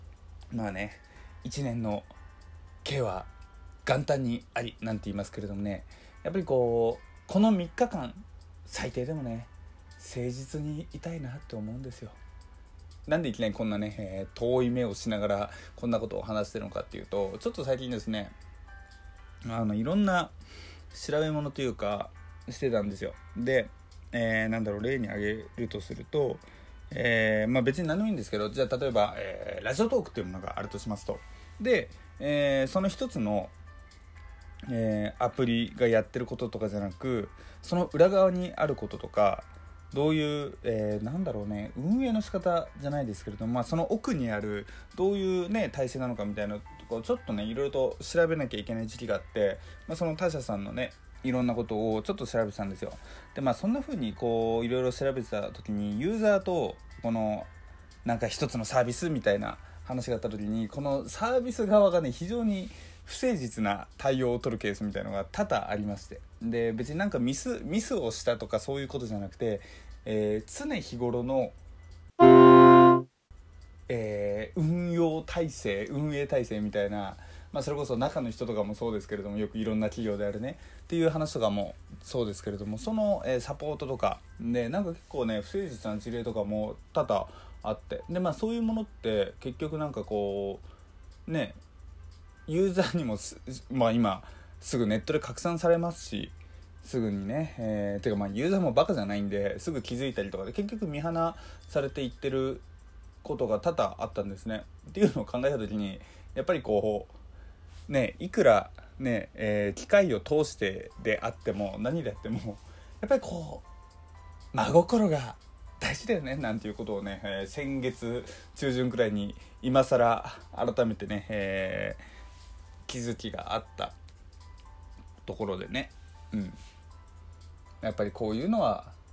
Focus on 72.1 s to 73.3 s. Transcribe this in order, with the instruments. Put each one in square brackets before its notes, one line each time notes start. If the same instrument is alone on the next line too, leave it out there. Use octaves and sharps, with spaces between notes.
[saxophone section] C3 F4